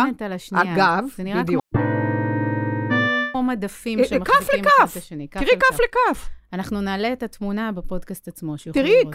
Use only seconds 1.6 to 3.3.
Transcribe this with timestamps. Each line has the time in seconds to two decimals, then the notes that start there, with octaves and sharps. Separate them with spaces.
1.74 A2 C3 D4 D#4 B4
2.90 B3 D5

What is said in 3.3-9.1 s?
כמו מדפים שמחזיקים אחד את השני. תראי כף לכף. אנחנו נעלה את התמונה בפודקאסט עצמו, שיוכלו תראי, לראות.